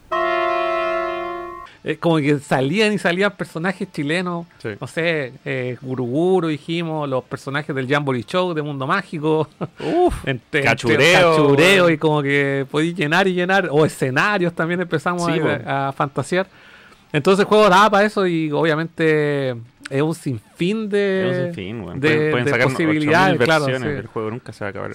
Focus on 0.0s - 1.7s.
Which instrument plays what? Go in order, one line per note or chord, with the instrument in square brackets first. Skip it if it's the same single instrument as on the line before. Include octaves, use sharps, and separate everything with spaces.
[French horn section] F#3 F4 [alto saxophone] E5 [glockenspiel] C6 C#6 A#6